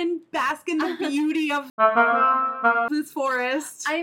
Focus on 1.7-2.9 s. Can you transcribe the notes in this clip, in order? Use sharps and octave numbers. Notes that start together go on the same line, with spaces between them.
A3
A#3
C4
A#3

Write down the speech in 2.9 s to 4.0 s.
this forest. I